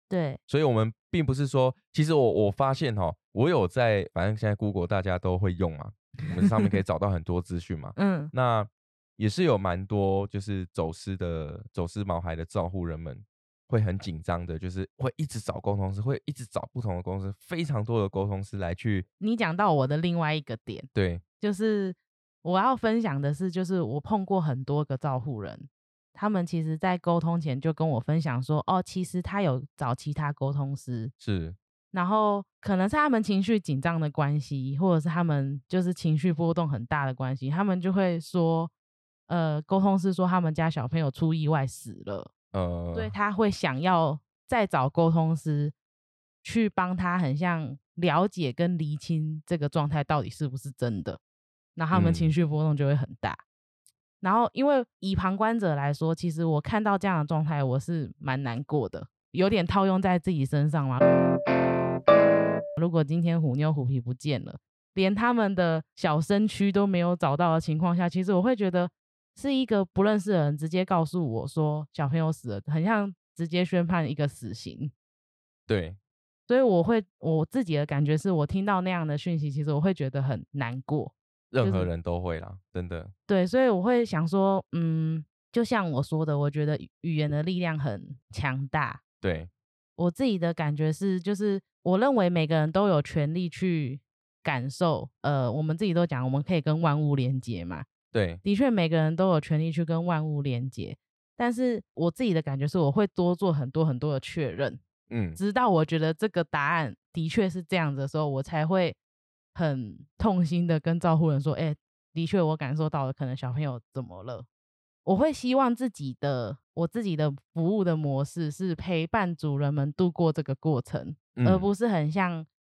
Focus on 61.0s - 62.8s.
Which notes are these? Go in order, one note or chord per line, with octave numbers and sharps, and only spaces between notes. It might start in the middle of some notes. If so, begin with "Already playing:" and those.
Already playing: F2 C3 F3 A3 C4 D5
F2 C3 F3 A3 C4
A2 E3 G#3 C4 D5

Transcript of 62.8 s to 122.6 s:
如果今天虎妞虎皮不见了，连他们的小身躯都没有找到的情况下，其实我会觉得是一个不认识的人直接告诉我说小朋友死了，很像直接宣判一个死刑。对所以我会我自己的感觉是我听到那样的讯息，其实我会觉得很难过。任何人都会啦，真的对，所以我会想说，嗯，就像我说的，我觉得语语言的力量很强大。对我自己的感觉是，就是我认为每个人都有权利去感受。呃，我们自己都讲，我们可以跟万物连接嘛。对的确，每个人都有权利去跟万物连接。但是我自己的感觉是，我会多做很多很多的确认，嗯直到我觉得这个答案的确是这样子的时候，我才会很痛心的跟照护人说：“哎、的确我感受到了，可能小朋友怎么了。”我会希望自己的我自己的服务的模式是陪伴主人们度过这个过程，嗯而不是很像